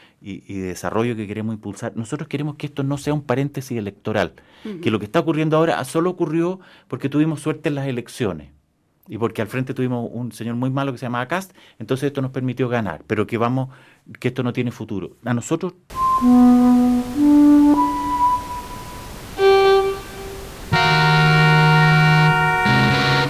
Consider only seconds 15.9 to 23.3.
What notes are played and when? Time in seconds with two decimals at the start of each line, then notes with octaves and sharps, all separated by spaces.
15.95 C6
16.20 B3
17.15 D4
17.76 B5
19.39 G4
20.72 D#3 F#4 A#4 F5 A#5
22.66 C3 G#3
22.90 C#3 B4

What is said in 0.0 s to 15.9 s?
y, de desarrollo que queremos impulsar, nosotros queremos que esto no sea un paréntesis electoral, que lo que está ocurriendo ahora solo ocurrió porque tuvimos suerte en las elecciones y porque al frente tuvimos un señor muy malo que se llamaba Cast, entonces esto nos permitió ganar, pero que vamos, que esto no tiene futuro. A nosotros